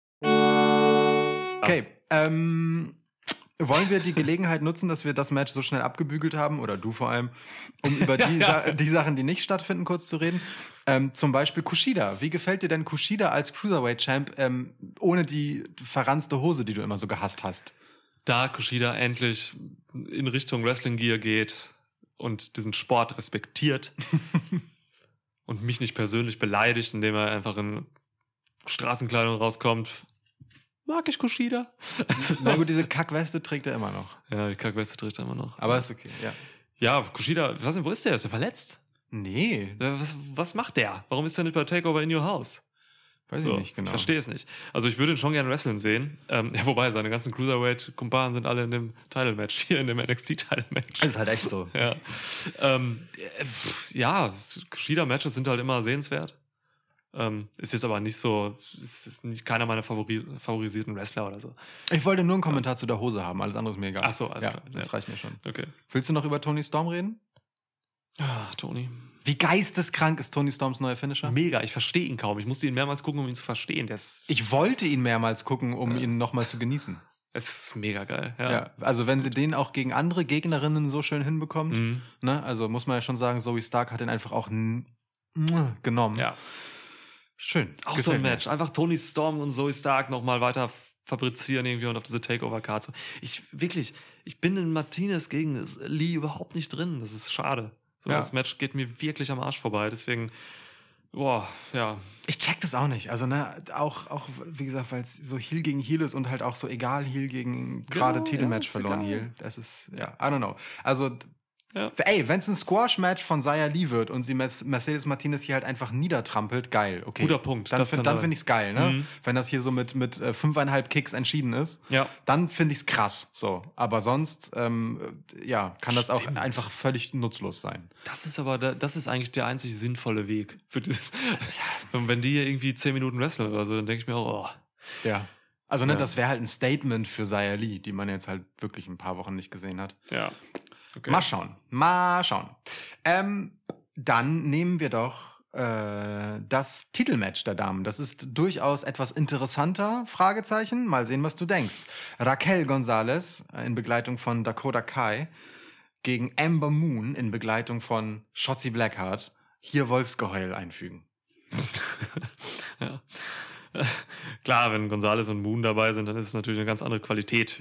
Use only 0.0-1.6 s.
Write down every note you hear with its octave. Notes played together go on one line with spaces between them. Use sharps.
D3 A3 F#4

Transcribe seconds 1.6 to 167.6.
Okay, ähm, wollen wir die Gelegenheit nutzen, dass wir das Match so schnell abgebügelt haben, oder du vor allem, um über die, Sa die Sachen, die nicht stattfinden, kurz zu reden? Ähm, zum Beispiel Kushida. Wie gefällt dir denn Kushida als Cruiserweight-Champ ähm, ohne die verranzte Hose, die du immer so gehasst hast? Da Kushida endlich in Richtung Wrestling Gear geht und diesen Sport respektiert und mich nicht persönlich beleidigt, indem er einfach in Straßenkleidung rauskommt, mag ich Kushida. Na gut, diese Kackweste trägt er immer noch. ja, die Kackweste trägt er immer noch. Aber ist okay, ja. Ja, Kushida, ich weiß nicht, wo ist der? Ist er verletzt? Nee, Was, was macht der? Warum ist er nicht bei Takeover in Your House? weiß So, ich nicht genau. Ich verstehe es nicht. Also ich würde ihn schon gerne wrestlen sehen. Ähm, ja, wobei, seine ganzen Cruiserweight-Kumpanen sind alle in dem Title-Match, hier in dem NXT-Title-Match. Das ist halt echt so. Ja, ähm, äh, ja Kushida-Matches sind halt immer sehenswert. Ähm, ist jetzt aber nicht so, ist, ist nicht keiner meiner Favori favorisierten Wrestler oder so. Ich wollte nur einen Kommentar zu der Hose haben, alles andere ist mir egal. Ach so, alles ja, klar, Das ja. reicht mir schon. Okay. Willst du noch über Tony Storm reden? Ah, Tony. Wie geisteskrank ist Tony Storms neuer Finisher? Mega, ich verstehe ihn kaum. Ich musste ihn mehrmals gucken, um ihn zu verstehen. Der Ich wollte ihn mehrmals gucken, um ihn nochmal zu genießen. es ist mega geil. Ja. Ja. also wenn sie den auch gegen andere Gegnerinnen so schön hinbekommt, Mhm. ne, also muss man ja schon sagen, Zoe Stark hat den einfach auch genommen. ja. Schön. Auch so ein mir. Match. Einfach Tony Storm und Zoe Stark nochmal weiter fabrizieren irgendwie und auf diese Takeover-Card. So. Ich, wirklich, ich bin in Martinez gegen Lee überhaupt nicht drin. Das ist schade. So, Ja. das Match geht mir wirklich am Arsch vorbei. Deswegen, boah, ja. Ich check das auch nicht. Also, ne, auch, auch, wie gesagt, weil es so Heel gegen Heel ist und halt auch so egal Heel gegen gerade Genau, Titelmatch ja, verloren egal. Heel. Das ist, ja, I don't know. Also, Ja. ey, wenn es ein Squash-Match von Saya Lee wird und sie Mercedes Martinez hier halt einfach niedertrampelt, geil, okay. Guter Punkt, Dann, das dann finde ich's geil, ne? Mhm. Wenn das hier so mit, mit äh, fünfeinhalb Kicks entschieden ist. Ja. Dann finde ich's krass, so. Aber sonst, ähm, äh, ja, kann das auch Stimmt. einfach völlig nutzlos sein. Das ist aber, das ist eigentlich der einzig sinnvolle Weg für dieses. Und wenn die hier irgendwie zehn Minuten wresteln oder so, dann denke ich mir auch, oh, Ja. Also, ne, Ja. das wäre halt ein Statement für Saya Lee, die man jetzt halt wirklich ein paar Wochen nicht gesehen hat. ja. Okay. Mal schauen. Mal schauen. Ähm, dann nehmen wir doch äh, das Titelmatch der Damen. Das ist durchaus etwas interessanter. Fragezeichen. Mal sehen, was du denkst. Raquel Gonzalez äh, in Begleitung von Dakota Kai gegen Amber Moon in Begleitung von Shotzi Blackheart. Hier Wolfsgeheul einfügen. Ja. Klar, wenn Gonzales und Moon dabei sind, dann ist es natürlich eine ganz andere Qualität,